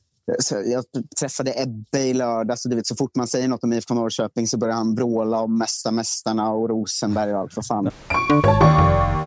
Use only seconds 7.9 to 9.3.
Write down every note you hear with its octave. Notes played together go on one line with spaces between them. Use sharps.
C#6 D7
D3
G#1 C#5 A5
D#2 D5 C#6
F1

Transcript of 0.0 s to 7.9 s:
Så jag träffade Ebbe i lördags och du vet, så fort man säger något om IFK Norrköping så börjar han vråla om Mästa Mästarna och Rosenberg och allt vad fan det.